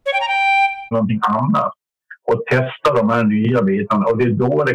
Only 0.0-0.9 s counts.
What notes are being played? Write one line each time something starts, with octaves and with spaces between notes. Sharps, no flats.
C#5
G5
A#5
G5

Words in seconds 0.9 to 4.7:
någonting annat. Och testa de här nya bitarna. Och det är då det